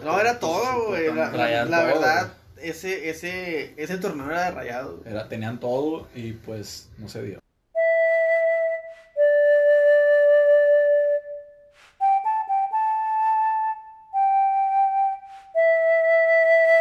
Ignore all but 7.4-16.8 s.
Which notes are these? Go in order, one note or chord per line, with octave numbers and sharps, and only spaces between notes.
E5
D5
G5
A5
G5
A5
G5
E5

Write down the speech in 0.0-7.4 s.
No, era todo, güey. La, la- la todo, verdad, ese, ese, ese torneo era de rayado. güey. Era, tenían todo y pues no se dio.